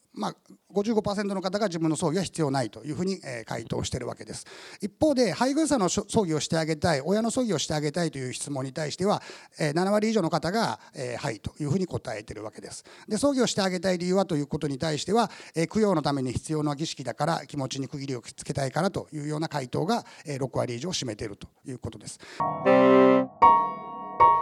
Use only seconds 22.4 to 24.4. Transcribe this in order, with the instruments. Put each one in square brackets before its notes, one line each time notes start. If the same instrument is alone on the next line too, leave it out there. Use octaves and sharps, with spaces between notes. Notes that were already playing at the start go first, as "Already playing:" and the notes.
Already playing: [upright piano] A#5 C#6
[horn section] C3 G3 C4
[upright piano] A#5 C#6
A#5 C#6